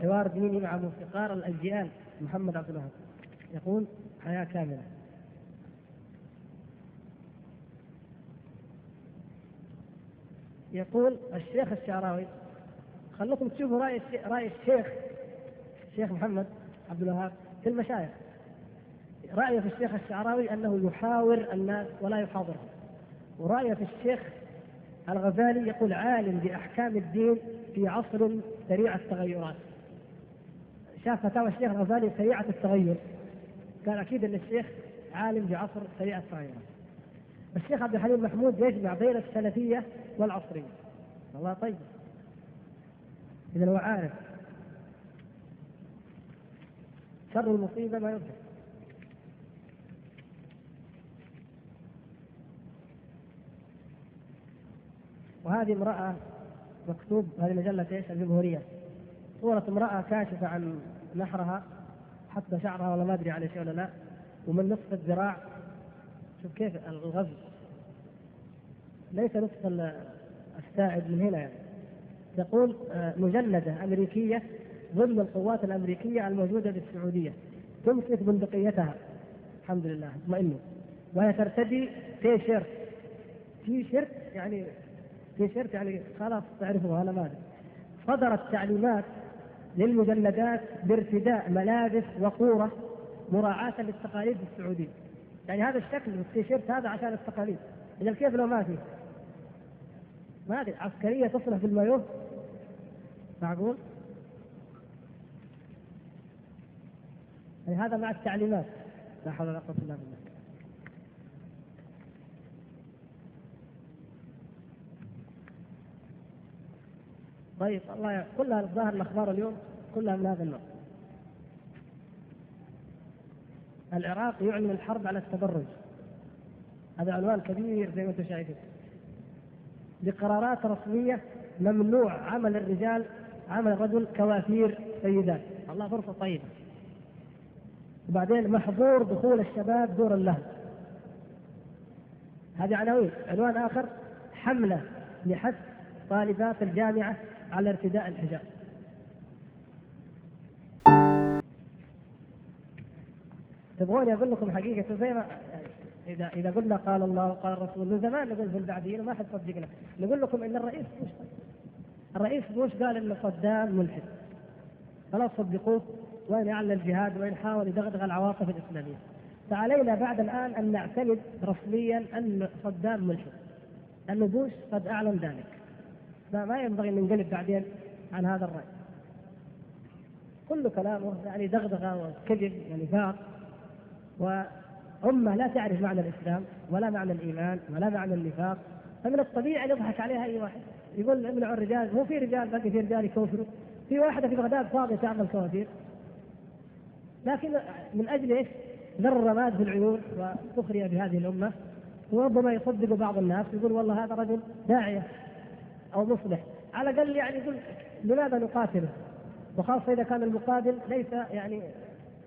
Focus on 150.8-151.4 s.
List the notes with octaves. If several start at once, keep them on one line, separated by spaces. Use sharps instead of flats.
D3 G3 A5